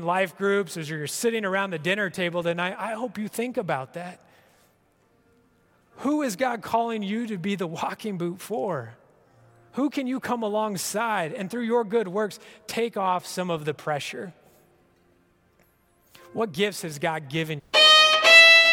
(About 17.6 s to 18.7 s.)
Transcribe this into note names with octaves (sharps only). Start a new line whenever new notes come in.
D#5
E5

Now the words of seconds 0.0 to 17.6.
life groups, as you're sitting around the dinner table tonight, I hope you think about that. Who is God calling you to be the walking boot for? Who can you come alongside and through your good works take off some of the pressure? What gifts has God given